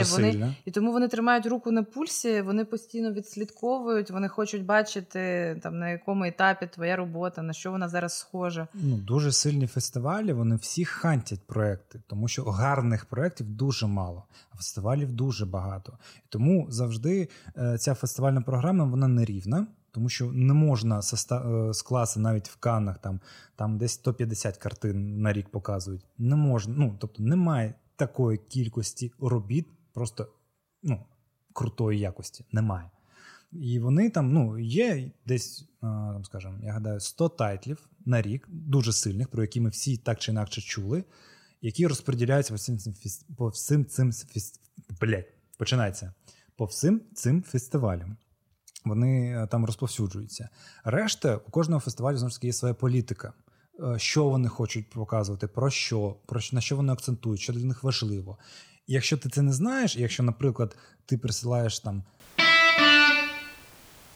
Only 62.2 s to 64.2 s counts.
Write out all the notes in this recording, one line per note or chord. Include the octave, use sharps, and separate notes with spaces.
E4
D4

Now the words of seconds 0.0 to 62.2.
Дуже вони сильно. і тому вони тримають руку на пульсі, вони постійно відслідковують, вони хочуть бачити там на якому етапі твоя робота, на що вона зараз схожа. Ну дуже сильні фестивалі. Вони всі хантять проекти, тому що гарних проєктів дуже мало, а фестивалів дуже багато. Тому завжди е, ця фестивальна програма вона не рівна тому що не можна е, скласти навіть в Каннах, там там десь 150 картин на рік показують. Не можна, ну тобто немає такої кількості робіт, просто ну, крутої якості. Немає. І вони там ну, є десь, там, скажімо, я гадаю, 100 тайтлів на рік, дуже сильних, про які ми всі так чи інакше чули, які розподіляються по всім цим по всім цим блядь, починається по всім цим фестивалям. Вони там розповсюджуються. Решта у кожного фестивалю знову ж таки є своя політика. Що вони хочуть показувати, про що, про що, на що вони акцентують, що для них важливо. Якщо ти це не знаєш, якщо, наприклад, ти присилаєш там